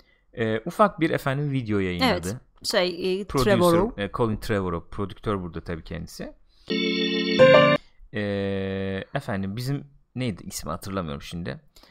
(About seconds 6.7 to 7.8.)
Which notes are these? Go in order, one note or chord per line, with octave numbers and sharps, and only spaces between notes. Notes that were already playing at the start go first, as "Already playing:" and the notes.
Already playing: F#3 A3 C#4 F4 A4
D3 F3 A#3 C#4 C5
D5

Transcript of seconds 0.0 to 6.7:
Ee, ufak bir efendim video yayınladı. Evet. Şey e, Producer, Trevorrow. e, Colin Trevorrow prodüktör burada tabii kendisi.